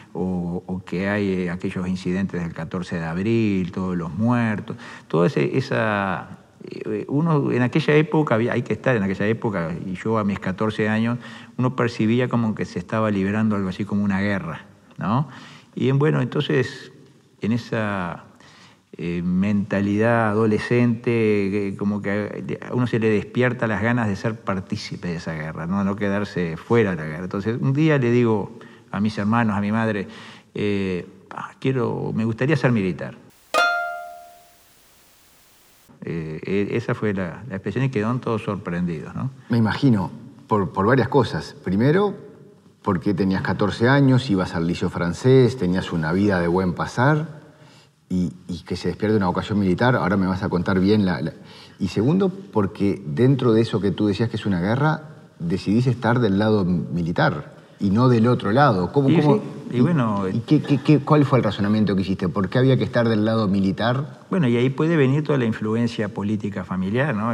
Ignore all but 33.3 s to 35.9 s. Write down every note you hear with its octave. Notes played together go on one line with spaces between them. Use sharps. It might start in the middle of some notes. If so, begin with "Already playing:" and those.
D#5 F5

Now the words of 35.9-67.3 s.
Eh, e, esa fue la, expresión y quedaron todos sorprendidos. ¿no? Me imagino, por, por varias cosas. Primero, porque tenías 14 años, ibas al liceo francés, tenías una vida de buen pasar y, que se despierte una vocación militar, ahora me vas a contar bien la, Y segundo, porque dentro de eso que tú decías que es una guerra, decidís estar del lado militar y no del otro lado. ¿Cómo, y, bueno, ¿y qué, cuál fue el razonamiento que hiciste? ¿Por qué había que estar del lado militar? Bueno, y ahí puede venir toda la influencia política familiar, ¿no?